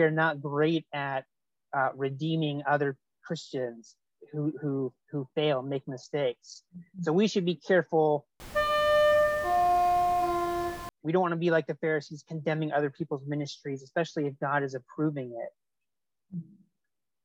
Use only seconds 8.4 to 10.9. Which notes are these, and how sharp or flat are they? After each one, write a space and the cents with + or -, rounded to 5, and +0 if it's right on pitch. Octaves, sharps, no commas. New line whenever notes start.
D5 +35
F4 +25
F4 -10